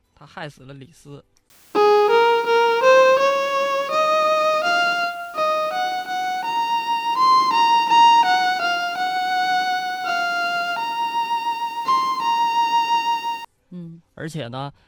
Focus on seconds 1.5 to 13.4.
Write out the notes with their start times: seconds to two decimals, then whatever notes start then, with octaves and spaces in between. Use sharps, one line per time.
1.75 G#4
2.10 A#4
2.47 A#4
2.83 C5
3.19 C#5
3.91 D#5
4.64 F5
5.36 D#5
5.73 F#5
6.08 F#5
6.45 A#5
7.17 C6
7.53 A#5
7.90 A#5
8.25 F#5
8.61 F5
8.98 F#5
10.05 F5
10.79 A#5
11.86 C6
12.22 A#5